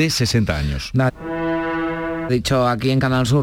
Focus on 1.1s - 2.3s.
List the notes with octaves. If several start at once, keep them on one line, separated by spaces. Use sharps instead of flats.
E3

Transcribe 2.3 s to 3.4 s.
dicho aquí en Canal Sur